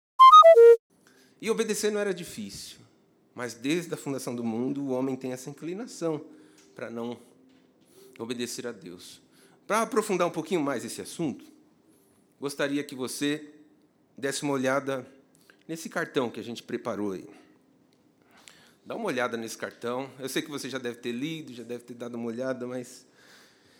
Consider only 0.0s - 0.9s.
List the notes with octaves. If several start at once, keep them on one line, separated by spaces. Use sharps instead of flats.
C6
D#6
E5
A#4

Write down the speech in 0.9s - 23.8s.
E obedecer não era difícil. Mas desde a fundação do mundo, o homem tem essa inclinação para não obedecer a Deus. Para aprofundar um pouquinho mais esse assunto, gostaria que você desse uma olhada nesse cartão que a gente preparou aí. Dá uma olhada nesse cartão. Eu sei que você já deve ter lido, já deve ter dado uma olhada, mas